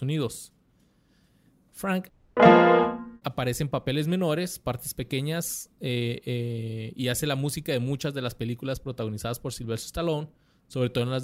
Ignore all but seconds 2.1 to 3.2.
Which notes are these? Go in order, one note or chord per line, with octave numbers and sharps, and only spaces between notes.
F3 G#3 A#3 B3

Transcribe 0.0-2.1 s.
Unidos. Frank